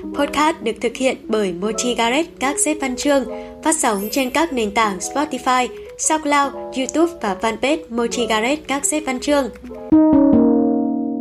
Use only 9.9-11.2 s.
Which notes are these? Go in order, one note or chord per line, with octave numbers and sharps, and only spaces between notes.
D#4
C#4
A#3